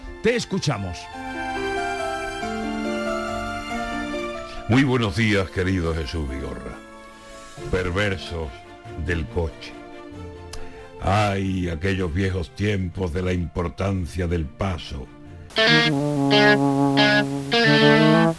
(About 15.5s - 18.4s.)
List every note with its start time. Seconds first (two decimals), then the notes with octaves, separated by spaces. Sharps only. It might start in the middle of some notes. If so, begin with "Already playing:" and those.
15.58 A3
15.67 D#3 A#3
15.83 D#3
15.92 C#3
16.00 D3
16.17 C#3
16.33 G#3
16.98 G#3
17.53 A#3
17.64 D3 A3
17.80 D3
17.97 D#3
18.14 E3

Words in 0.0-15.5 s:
te escuchamos. Muy buenos días, querido Jesús Vigorra. Perversos del coche. Ay, aquellos viejos tiempos de la importancia del paso.